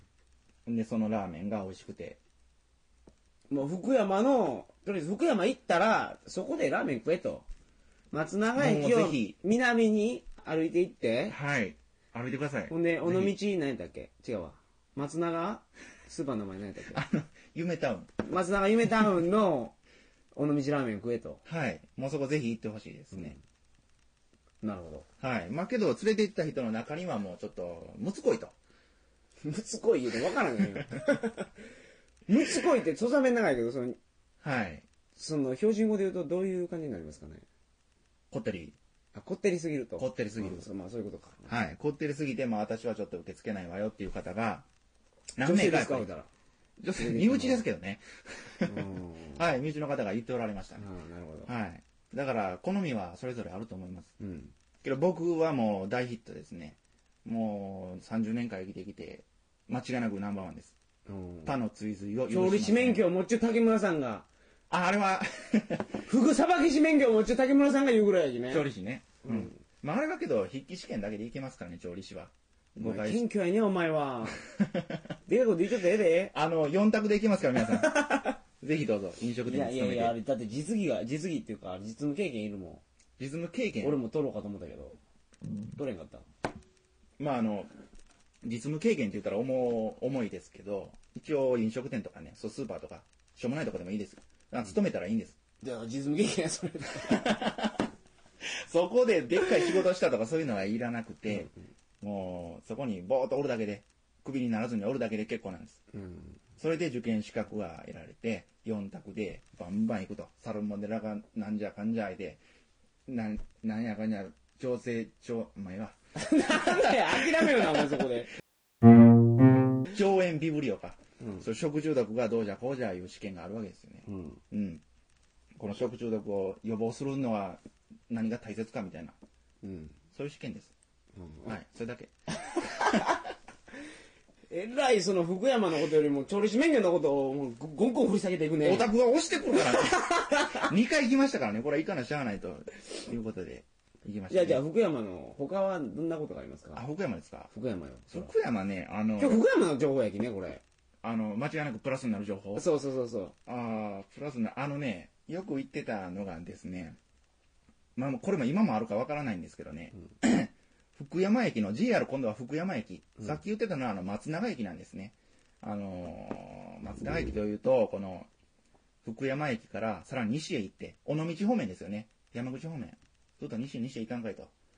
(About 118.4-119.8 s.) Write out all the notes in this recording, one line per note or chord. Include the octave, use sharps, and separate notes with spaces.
A#2
C3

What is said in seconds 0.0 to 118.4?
で、そのラーメンが美味しくて。もう福山の、とりあえず福山行ったら、そこでラーメン食えと。松永駅をもうぜひ南に歩いて行って、はい。歩いてください。ほんで、尾道ぜひ何やったっけ？違うわ。松永？スーパーの名前何やったっけ？あの、夢タウン。松永夢タウンの尾道ラーメン食えと。はい。もうそこぜひ行ってほしいですね。なるほど。はい。まあけど、連れて行った人の中にはもうちょっと、むつこいと。むつこい言うて分からんねんよ。むつこいって、とざめ長いけど、その、はい。その、標準語で言うとどういう感じになりますかね？こってり。あ、こってりすぎると。こってりすぎるまあ、そういうことか。はい。こってりすぎて、まあ私はちょっと受け付けないわよっていう方が、女性ですかやっぱり言うたら。女性、身内ですけどね。うん。はい。身内の方が言っておられましたね。ああ、なるほど。はい。だから、好みはそれぞれあると思います。うん。けど僕はもう大ヒットですね。もう30年間生きてきて、間違いなくナンバーワンです。うん他の追随を調理師免許を持っちゅう竹村さんが、あ、あれは、フグさばき師免許を持っちゅう竹村さんが言うぐらいやきね。調理師ね。うん。まああれだけど、筆記試験だけでいけますからね、調理師は。誤お前謙虚やね、お前は。でかいこと言っちゃったらええで。あの、4択でいけますから、皆さん。ぜひどうぞ、飲食い店に勤めて。やいやいや、あれだって実技が、実技っていうか、実務経験いるも実務経ん。験。俺も取ろうかと思ったけど、取れんかった。まああの、実務経験って言ったら重重いですけど、一応飲食店とかね、そうスーパーとか、しょうもないとこでもいいですよ。あ勤めたらいいんです。じゃあ、実務経験や、それで。そこででっかい仕事したとかそういうのはいらなくて、もうそこにぼーっとおるだけで、首にならずにおるだけで結構なんです。うん。それで受験資格は得られて、4択でバンバン行くと。サルモネラがなんじゃかんじゃいで、なん、なんやかんや、調整、調、まあ、いいわ。なんだよ、諦めるな、もうそこで。